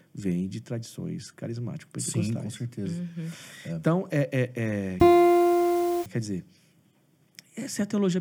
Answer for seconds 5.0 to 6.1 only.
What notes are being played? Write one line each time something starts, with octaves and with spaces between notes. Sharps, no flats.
F4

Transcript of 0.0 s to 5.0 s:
vêm de tradições carismáticas Sim, pentecostais. com certeza. Então, é, é- é-